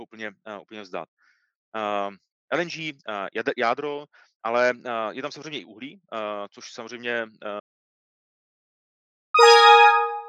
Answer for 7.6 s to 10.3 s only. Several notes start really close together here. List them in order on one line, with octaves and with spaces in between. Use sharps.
D#6 A#4 G#5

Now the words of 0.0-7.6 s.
ho úplně, úplně vzdát. LNG, jádro, ale je tam samozřejmě i uhlí, což samozřejmě